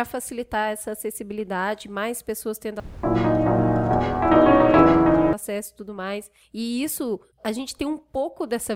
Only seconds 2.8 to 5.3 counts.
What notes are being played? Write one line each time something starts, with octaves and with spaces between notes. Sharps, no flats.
A#1 A#2 F#3 E4
D#4
A#1 A#2 F#3 D#4
E1 E2 B2
E4
E1 E2 B2 D#4
C#4
D#4
F#1 E2 C#3 E3 E4
E4
D#4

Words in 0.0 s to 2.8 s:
facilitar essa acessibilidade, mais pessoas tendo